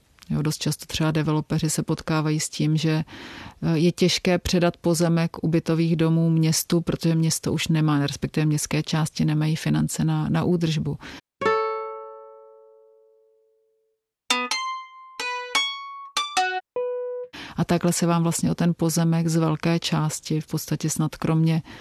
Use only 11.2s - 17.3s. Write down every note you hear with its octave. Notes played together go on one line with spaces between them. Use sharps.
A4 C#5
B3
C6
B4
C#6
D6
F#4
B4